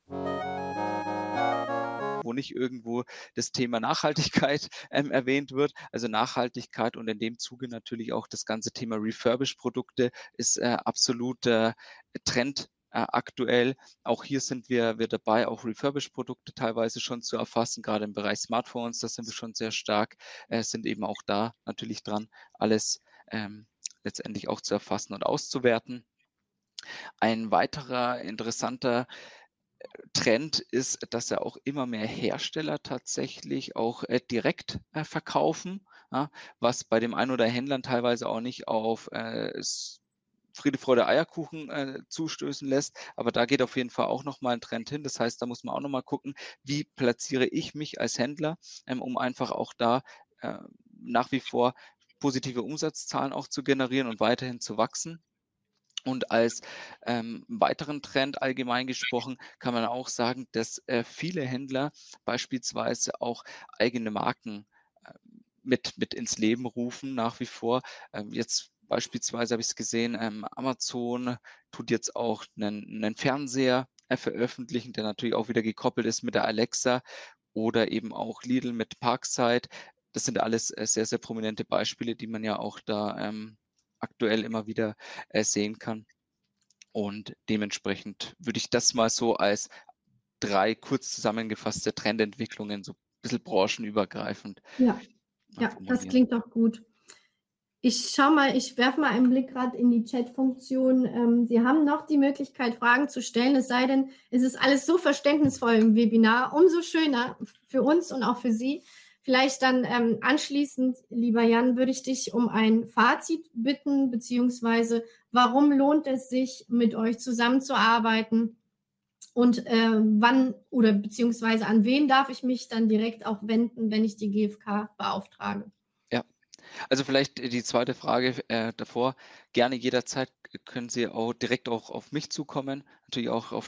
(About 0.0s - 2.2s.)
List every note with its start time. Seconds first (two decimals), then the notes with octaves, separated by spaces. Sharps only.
0.08 F#2 C#3 F#3
0.25 D#5
0.40 F#2 C#3 F#3 F#5
0.57 G#5
0.73 G#2 F#3 D#4
1.04 G#2 F#3 D#4
1.35 A#2 A#3 C#4 F#5
1.51 D#5
1.67 A#2 A#3 C#4 C#5
1.82 A#4
1.98 C#3 G#3 C#4 C#5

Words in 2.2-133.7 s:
wo nicht irgendwo das Thema Nachhaltigkeit ähm, erwähnt wird. Also Nachhaltigkeit und in dem Zuge natürlich auch das ganze Thema Refurbish-Produkte ist äh, absoluter Trend äh, aktuell. Auch hier sind wir, wir dabei, auch Refurbish-Produkte teilweise schon zu erfassen, gerade im Bereich Smartphones, da sind wir schon sehr stark, äh, sind eben auch da natürlich dran, alles ähm, letztendlich auch zu erfassen und auszuwerten. Ein weiterer interessanter äh, Trend ist, dass ja auch immer mehr Hersteller tatsächlich auch äh, direkt äh, verkaufen, ja, was bei dem einen oder Händlern teilweise auch nicht auf äh, Friede, Freude, Eierkuchen äh, zustößen lässt. Aber da geht auf jeden Fall auch nochmal ein Trend hin. Das heißt, da muss man auch nochmal gucken, wie platziere ich mich als Händler, ähm, um einfach auch da äh, nach wie vor positive Umsatzzahlen auch zu generieren und weiterhin zu wachsen. Und als ähm, weiteren Trend allgemein gesprochen kann man auch sagen, dass äh, viele Händler beispielsweise auch eigene Marken äh, mit, mit ins Leben rufen nach wie vor. Ähm, jetzt beispielsweise habe ich es gesehen, ähm, Amazon tut jetzt auch einen, einen Fernseher äh, veröffentlichen, der natürlich auch wieder gekoppelt ist mit der Alexa oder eben auch Lidl mit Parkside. Das sind alles äh, sehr, sehr prominente Beispiele, die man ja auch da ähm, aktuell immer wieder äh, sehen kann. Und dementsprechend würde ich das mal so als drei kurz zusammengefasste Trendentwicklungen, so ein bisschen branchenübergreifend. Ja, ja das klingt doch gut. Ich schau mal, ich werfe mal einen Blick gerade in die Chat-Funktion. Ähm, Sie haben noch die Möglichkeit, Fragen zu stellen, es sei denn, es ist alles so verständnisvoll im Webinar. Umso schöner für uns und auch für Sie. Vielleicht dann ähm, anschließend, lieber Jan, würde ich dich um ein Fazit bitten, beziehungsweise warum lohnt es sich, mit euch zusammenzuarbeiten und äh, wann oder beziehungsweise an wen darf ich mich dann direkt auch wenden, wenn ich die GfK beauftrage? Ja, also vielleicht die zweite Frage äh, davor. Gerne jederzeit können Sie auch direkt auch auf mich zukommen, natürlich auch auf